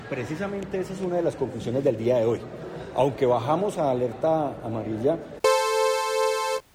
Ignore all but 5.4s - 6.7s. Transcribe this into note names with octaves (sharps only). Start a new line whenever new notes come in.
A4 C5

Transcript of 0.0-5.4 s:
Precisamente esa es una de las conclusiones del día de hoy. Aunque bajamos a alerta amarilla,